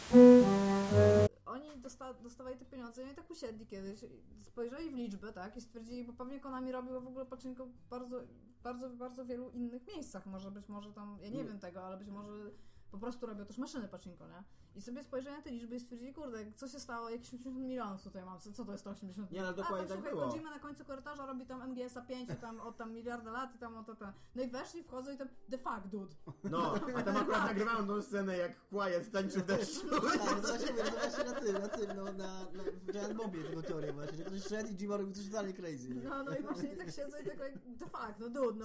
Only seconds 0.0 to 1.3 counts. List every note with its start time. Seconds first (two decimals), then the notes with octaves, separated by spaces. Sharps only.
0.12 B3
0.44 G3
0.91 G2 G#3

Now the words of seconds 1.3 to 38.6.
oni dosta, dostawali te pieniądze i oni tak usiedli kiedyś, i spojrzeli w liczbę, tak, i stwierdzili, bo pewnie Konami robiło w ogóle pachinko w bardzo, bardzo, bardzo wielu innych miejscach. Może być może tam, ja nie Nie. wiem tego, ale być może po prostu robią też maszyny pachinko, nie? I sobie spojrzeli na te liczby i stwierdzili, kurde, co się stało, jakieś 80 milionów tutaj mam, co, co to jest to 80 Nie, no milionów? dokładnie A, tam, tak słuchaj. Kojima na końcu korytarza robi tam MGS-a 5 i tam od tam miliarda lat i tam o to ten. No i weszli, wchodzą i tam, the fuck, dude. No, a tam akurat nagrywałem tą scenę, jak Quiet tańczy w deszczu. Tak, no właśnie to właśnie na tym, na tym, no, na, na, w Giant Bobie tego teorię właśnie, że ktoś szedł i Jima robił coś totalnie crazy. nie? No, no i właśnie i tak siedzą i tak, like, the fuck, no dude, no.